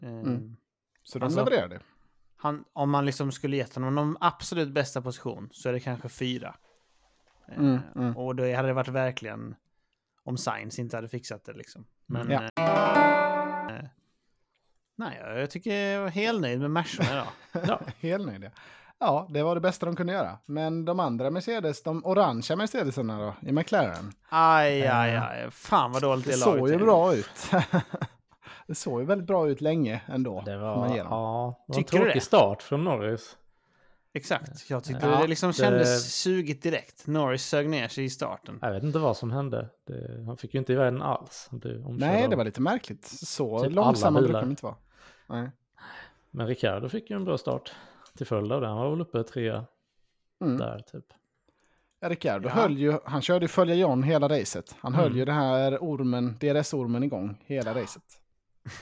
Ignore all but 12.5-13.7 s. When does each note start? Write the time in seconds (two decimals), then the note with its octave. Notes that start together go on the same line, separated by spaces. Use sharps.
12.57 E3
12.66 G3
12.76 G#3
12.85 F#3
12.95 D4